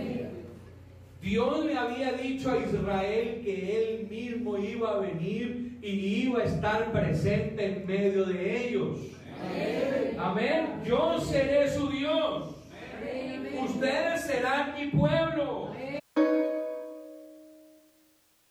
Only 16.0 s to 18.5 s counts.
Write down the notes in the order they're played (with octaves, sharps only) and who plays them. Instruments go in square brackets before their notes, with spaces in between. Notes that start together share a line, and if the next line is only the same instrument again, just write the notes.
[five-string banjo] D#4 B4 C#5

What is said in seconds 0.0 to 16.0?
Dios le había dicho a Israel que Él mismo iba a venir y iba a estar presente en medio de ellos. Amén. Yo seré su Dios. Amén. Ustedes serán mi pueblo.